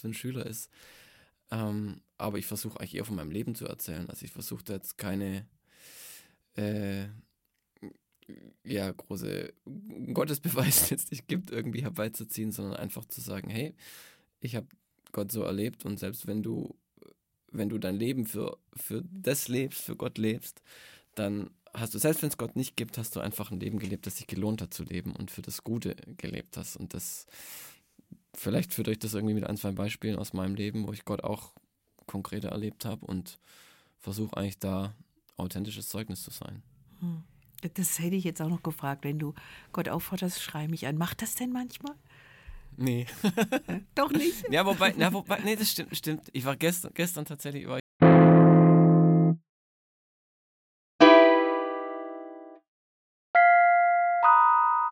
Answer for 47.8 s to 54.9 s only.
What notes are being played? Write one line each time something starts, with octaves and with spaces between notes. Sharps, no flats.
E3 C4 D#4 F4 A4 C5
D#4 E4 G4 B4
F5 F6 G#6 B6 C7
A#5 B5 D#6 F#6